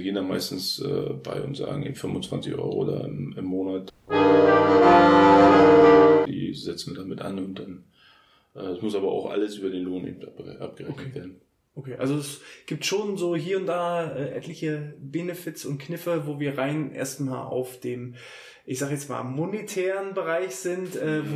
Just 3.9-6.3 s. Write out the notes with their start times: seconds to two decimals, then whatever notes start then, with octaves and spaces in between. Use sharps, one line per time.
4.10 G2 D#3 G#4
4.45 G4
4.80 G2 F3 F4
5.47 G2 D#3 G#4
5.82 G4